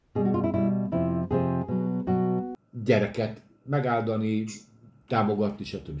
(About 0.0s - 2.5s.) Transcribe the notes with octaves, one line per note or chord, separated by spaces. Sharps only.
B2 G3 G#4
F#4
F4
E4
B2 G3 E4
F2 C3 F3 E4
F2 C3 F3 G#4
B2 F#3
B2 F#3 F#4